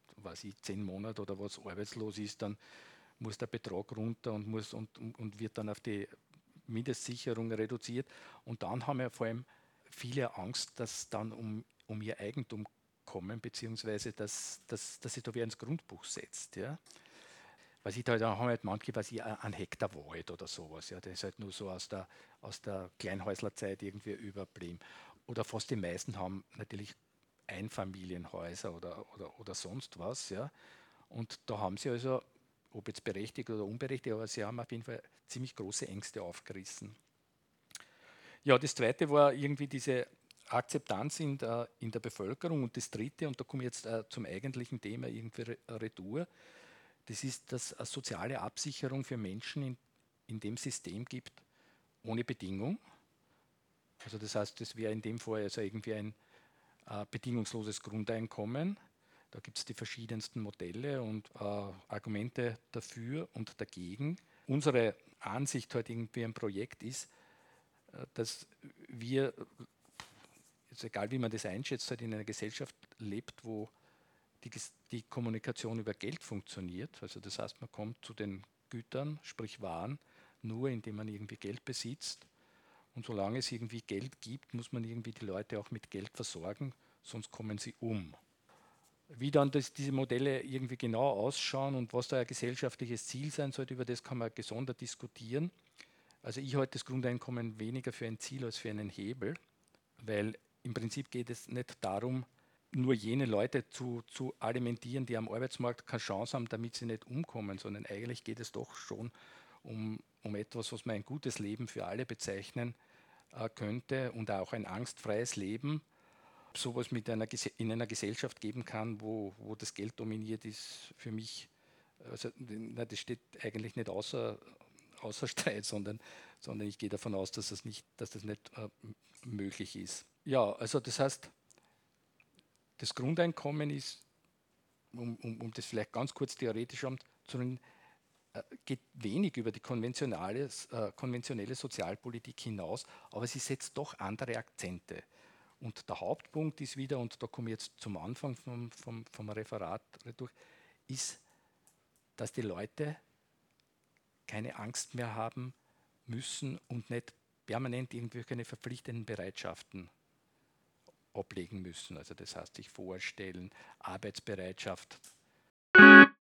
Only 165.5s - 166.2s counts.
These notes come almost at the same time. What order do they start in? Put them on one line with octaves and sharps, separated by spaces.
F#4 G#3 C#4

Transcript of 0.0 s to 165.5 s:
weiß ich, zehn Monate oder was arbeitslos ist, dann muss der Betrag runter und, muss, und, und wird dann auf die Mindestsicherung reduziert. Und dann haben wir vor allem viele Angst, dass dann um, um ihr Eigentum kommen, beziehungsweise dass, dass, dass sich da wer ins Grundbuch setzt. Ja. Was ich da, da haben halt manche, was ich, ein Hektar Wald oder sowas. Ja. Das ist halt nur so aus der, aus der Kleinhäuslerzeit irgendwie überblieben. Oder fast die meisten haben natürlich Einfamilienhäuser oder, oder, oder sonst was. Ja. Und da haben sie also ob jetzt berechtigt oder unberechtigt, aber sie haben auf jeden Fall ziemlich große Ängste aufgerissen. Ja, das zweite war irgendwie diese Akzeptanz in der, in der Bevölkerung und das dritte, und da komme ich jetzt äh, zum eigentlichen Thema irgendwie Retour, das ist, dass es soziale Absicherung für Menschen in, in dem System gibt, ohne Bedingung. Also das heißt, das wäre in dem Fall also irgendwie ein äh, bedingungsloses Grundeinkommen. Da gibt es die verschiedensten Modelle und äh, Argumente dafür und dagegen. Unsere Ansicht heute irgendwie ein Projekt ist, äh, dass wir, ist egal wie man das einschätzt, halt in einer Gesellschaft lebt, wo die, die Kommunikation über Geld funktioniert. Also das heißt, man kommt zu den Gütern, sprich Waren, nur indem man irgendwie Geld besitzt. Und solange es irgendwie Geld gibt, muss man irgendwie die Leute auch mit Geld versorgen, sonst kommen sie um. Wie dann das, diese Modelle irgendwie genau ausschauen und was da ein gesellschaftliches Ziel sein sollte, über das kann man gesondert diskutieren. Also ich halte das Grundeinkommen weniger für ein Ziel als für einen Hebel, weil im Prinzip geht es nicht darum, nur jene Leute zu, zu alimentieren, die am Arbeitsmarkt keine Chance haben, damit sie nicht umkommen, sondern eigentlich geht es doch schon um, um etwas, was man ein gutes Leben für alle bezeichnen äh, könnte und auch ein angstfreies Leben sowas mit einer, in einer Gesellschaft geben kann, wo, wo das Geld dominiert, ist für mich, also, das steht eigentlich nicht außer, außer Streit, sondern, sondern ich gehe davon aus, dass das nicht, dass das nicht äh, möglich ist. Ja, also das heißt, das Grundeinkommen ist, um, um, um das vielleicht ganz kurz theoretisch anzuschauen, äh, geht wenig über die konventionelle, äh, konventionelle Sozialpolitik hinaus, aber sie setzt doch andere Akzente. Und der Hauptpunkt ist wieder, und da komme ich jetzt zum Anfang vom, vom, vom Referat durch, ist, dass die Leute keine Angst mehr haben müssen und nicht permanent irgendwelche verpflichtenden Bereitschaften ablegen müssen. Also das heißt, sich vorstellen, Arbeitsbereitschaft